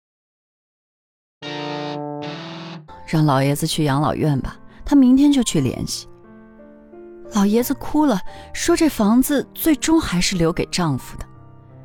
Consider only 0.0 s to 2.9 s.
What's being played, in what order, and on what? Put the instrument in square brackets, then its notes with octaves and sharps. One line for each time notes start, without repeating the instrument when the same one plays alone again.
[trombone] D3 [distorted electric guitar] F3 A#4
[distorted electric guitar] E3 F#3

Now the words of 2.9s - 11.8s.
：“让老爷子去养老院吧，他明天就去联系。”老爷子哭了，说：“这房子最终还是留给丈夫的。”